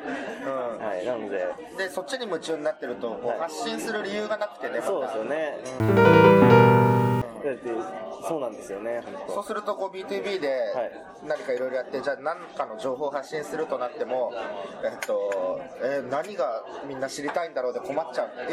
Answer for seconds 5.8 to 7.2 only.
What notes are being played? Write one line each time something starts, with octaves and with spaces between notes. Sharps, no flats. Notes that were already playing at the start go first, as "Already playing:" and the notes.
Already playing: A2
G3
A#4
E3 B4
A#4
G3 B4
B2
A#4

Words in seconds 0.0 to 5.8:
うん。はいなので。で、そっちに夢中になってると、こう発信する理由がなくてね、また。そうですよね、